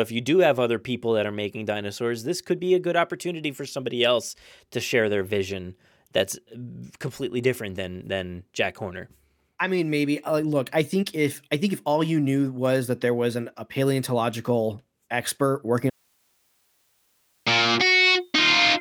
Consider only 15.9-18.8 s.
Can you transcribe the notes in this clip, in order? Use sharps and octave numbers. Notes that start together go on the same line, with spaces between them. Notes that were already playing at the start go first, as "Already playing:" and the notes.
A#2
F#4
D#4 F4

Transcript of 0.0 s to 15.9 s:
if you do have other people that are making dinosaurs, this could be a good opportunity for somebody else to share their vision that's completely different than than Jack Horner. I mean, maybe. Uh, look, I think if I think if all you knew was that there was an, a paleontological expert working